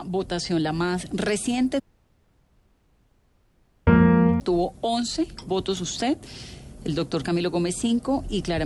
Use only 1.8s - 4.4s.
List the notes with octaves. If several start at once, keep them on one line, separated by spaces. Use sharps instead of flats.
F2 F3 G#3 A#3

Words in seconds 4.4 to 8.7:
tuvo 11 votos usted el doctor Camilo Gómez 5 y Clara